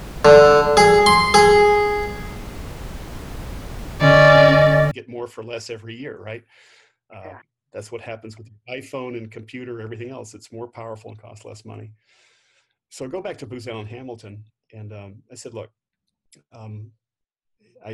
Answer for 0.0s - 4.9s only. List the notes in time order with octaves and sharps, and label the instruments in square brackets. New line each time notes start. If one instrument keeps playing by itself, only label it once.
[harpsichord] D3
G#4
C6
G#4
[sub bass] D3 [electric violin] C#4 D5 [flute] D#5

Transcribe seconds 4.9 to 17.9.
get more for less every year, right? Uh, yeah. That's what happens with your iPhone and computer, everything else. It's more powerful and costs less money. So I go back to Booz Allen Hamilton, and um, I said, "Look, um, I